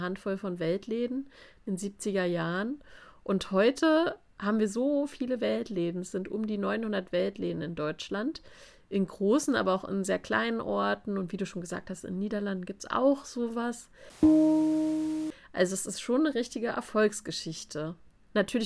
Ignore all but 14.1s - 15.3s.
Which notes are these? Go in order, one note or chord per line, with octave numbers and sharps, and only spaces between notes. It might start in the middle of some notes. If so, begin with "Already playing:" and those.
D#4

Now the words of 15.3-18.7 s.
Also es ist schon eine richtige Erfolgsgeschichte. Natürlich,